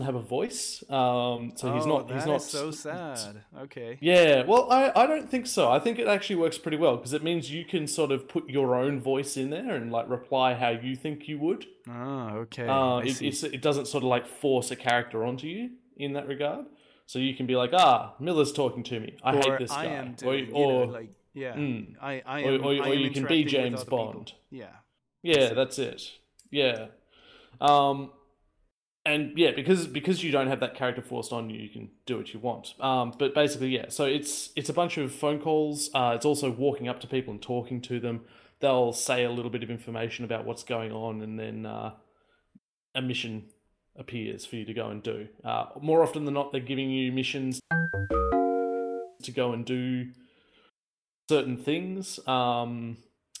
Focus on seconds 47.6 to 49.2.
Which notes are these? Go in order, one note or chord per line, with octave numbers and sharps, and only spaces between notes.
E3 G6
G2
C2 A#4 C#5 D#6
C#4 F#4 F5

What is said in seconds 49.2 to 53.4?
to go and do certain things. Um